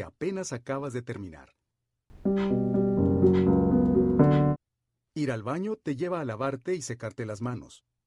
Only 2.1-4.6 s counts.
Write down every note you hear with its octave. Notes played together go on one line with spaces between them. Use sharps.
G3
B2
G3
F#1
F#3
C#2
B3
F#3
D3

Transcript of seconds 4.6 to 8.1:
Ir al baño te lleva a lavarte y secarte las manos,